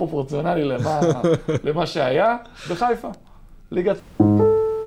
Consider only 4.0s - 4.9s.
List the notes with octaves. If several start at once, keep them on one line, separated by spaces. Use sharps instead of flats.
G#2
A4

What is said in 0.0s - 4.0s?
פרופורציונלי למה, למה שהיה, בחיפה, ליגת